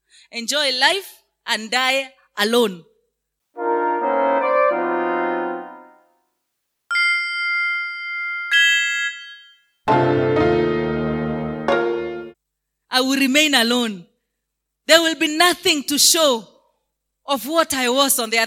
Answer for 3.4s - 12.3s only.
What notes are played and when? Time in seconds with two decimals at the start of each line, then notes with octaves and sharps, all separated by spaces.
3.57 D4 D#4 F4 A#4
4.01 A#3 B3 C#4 D#4 E4 C5
4.40 C5 D5
4.70 F#3 B3 C4 D#4 F4
6.91 F6 C7
8.52 G#6 B6 E7 G7
9.88 G2 C3 G#3 A3 F4 D5 A5
10.36 D#2 D#4 F4
11.68 F4 A#4 C#5